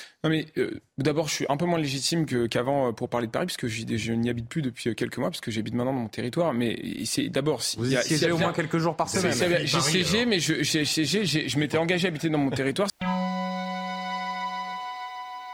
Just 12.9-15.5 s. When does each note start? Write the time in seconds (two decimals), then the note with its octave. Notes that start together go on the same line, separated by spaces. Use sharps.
13.01 F#3 F#5 B5